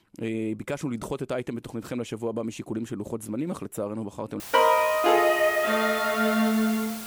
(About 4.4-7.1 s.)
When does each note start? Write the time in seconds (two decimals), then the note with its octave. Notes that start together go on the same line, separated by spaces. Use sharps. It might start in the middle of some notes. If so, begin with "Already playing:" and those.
4.54 A#4 C5 D#5 B5
5.04 F4 G#4 A4
5.63 A3 F5